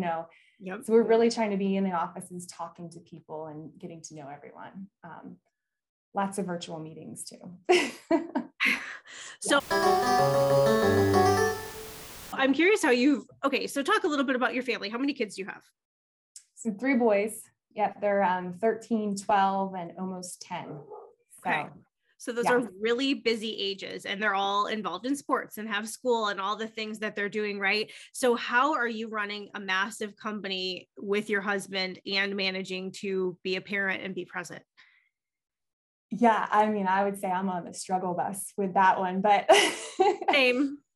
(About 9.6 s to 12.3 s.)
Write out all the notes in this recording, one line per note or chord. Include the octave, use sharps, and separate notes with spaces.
G3 E4
G3 F#4
B3 G4
C#3
C#3
C#3
A3
G2
G2
G2 F#4
G4
A4